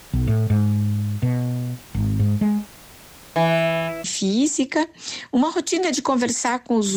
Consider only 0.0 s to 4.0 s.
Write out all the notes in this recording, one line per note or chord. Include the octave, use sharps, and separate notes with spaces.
B1
A2
G#2
B2
G#1
G#2
G#3
E3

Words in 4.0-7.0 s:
física, uma rotina de conversar com os